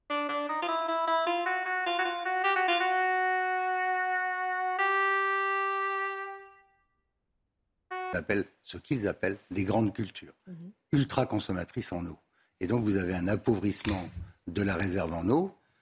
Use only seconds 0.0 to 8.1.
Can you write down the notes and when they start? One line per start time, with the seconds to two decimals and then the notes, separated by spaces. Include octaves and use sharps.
0.10 D4
0.29 D4
0.49 D#4
0.62 F4
0.68 E4
0.88 E4
1.07 E4
1.26 F4
1.46 F#4
1.66 F#4
1.86 F4
1.99 F#4
2.05 F4
2.25 F#4
2.44 G4
2.56 F#4
2.68 F4
2.80 F#4
4.79 G4
7.91 F#4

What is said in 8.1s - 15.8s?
appelle, ce qu'ils appellent des grandes cultures, mhm. ultra consommatrices en eau. Et donc, vous avez un appauvrissement de la réserve en eau